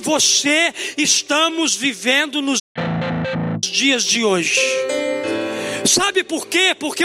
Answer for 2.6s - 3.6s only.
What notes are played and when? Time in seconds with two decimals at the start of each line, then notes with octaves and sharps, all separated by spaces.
2.78 A2 E3 B3 C5
3.01 C5
3.25 C5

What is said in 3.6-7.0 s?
dias de hoje. Sabe por quê? Porque